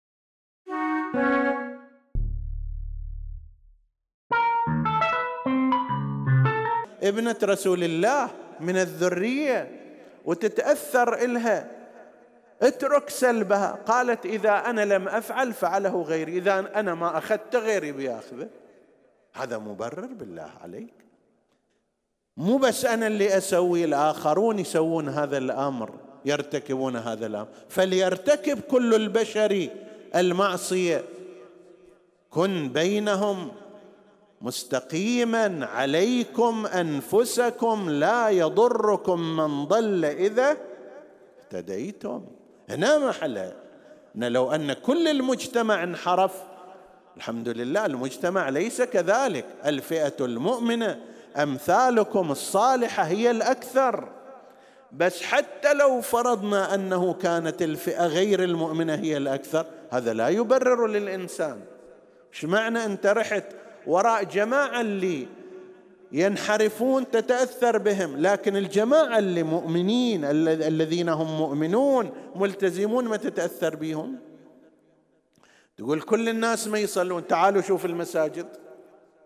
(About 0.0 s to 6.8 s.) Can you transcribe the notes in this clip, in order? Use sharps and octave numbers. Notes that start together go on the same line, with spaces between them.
D#4 F#4
B3 C#4 C#5
D1
A#4
D#2
A4
E5
B4
C4
B5
C#2
C3
A4
A#4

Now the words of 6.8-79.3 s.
ابنة رسول الله من الذرية وتتأثر إلها؟ اترك سلبها. قالت إذا أنا لم أفعل فعله غيري إذا أنا ما أخذت غيري بياخذه. هذا مبرر بالله عليك. مو بس أنا اللي أسوي الآخرون يسوون هذا الأمر يرتكبون هذا الأمر. فليرتكب كل البشر المعصية. كن بينهم مستقيما. عليكم أنفسكم لا يضركم من ضل إذا اهتديتم. هنا محله لو أن كل المجتمع انحرف الحمد لله المجتمع ليس كذلك. الفئة المؤمنة أمثالكم الصالحة هي الأكثر. بس حتى لو فرضنا أنه كانت الفئة غير المؤمنة هي الأكثر هذا لا يبرر للإنسان. إيش معنى أنت رحت وراء جماعة اللي ينحرفون تتأثر بهم لكن الجماعة اللي مؤمنين الذين هم مؤمنون ملتزمون ما تتأثر بهم؟ تقول كل الناس ما يصلون تعالوا شوف المساجد.